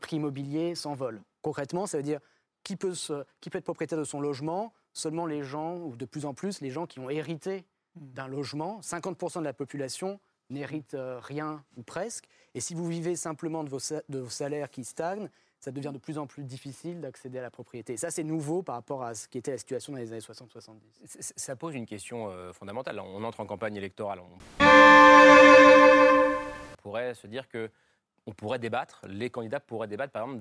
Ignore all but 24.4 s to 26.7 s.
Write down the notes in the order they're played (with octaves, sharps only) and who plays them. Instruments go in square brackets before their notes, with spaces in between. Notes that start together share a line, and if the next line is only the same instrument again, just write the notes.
[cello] D4 C5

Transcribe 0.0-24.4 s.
prix immobiliers s'envolent. Concrètement, ça veut dire qui peut, se, qui peut être propriétaire de son logement seulement les gens, ou de plus en plus, les gens qui ont hérité hmm. d'un logement, 50% de la population n'hérite euh, rien ou presque. Et si vous vivez simplement de vos, de vos, salaires qui stagnent, ça devient de plus en plus difficile d'accéder à la propriété. ça, c'est nouveau par rapport à ce qui était la situation dans les années 60-70. Ça pose une question euh, fondamentale. On entre en campagne électorale. On